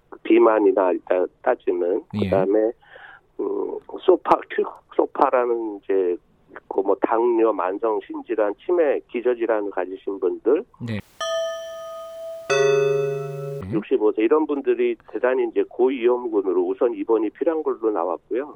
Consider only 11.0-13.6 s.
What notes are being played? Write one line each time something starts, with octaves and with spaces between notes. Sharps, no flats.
E5 D#6
D3 G#4 C#5 E6